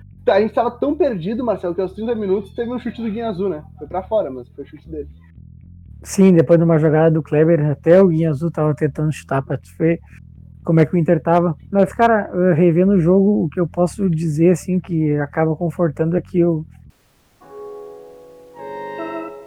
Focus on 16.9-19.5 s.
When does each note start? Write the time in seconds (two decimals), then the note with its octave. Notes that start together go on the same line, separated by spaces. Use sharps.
17.40 C#3 E3 F#4
18.56 G1 G#4 C5 C#5 G#5 A#5
18.98 E4 E5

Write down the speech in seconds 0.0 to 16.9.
A gente estava tão perdido, Marcelo, que aos 30 minutos teve um chute do Guinha Azul, né? Foi para fora, mas foi o chute dele. Sim, depois de uma jogada do Kleber, até o Guinha Azul tava tentando chutar para ver como é que o Inter tava. Mas, cara, revendo o jogo, o que eu posso dizer, assim, que acaba confortando é que eu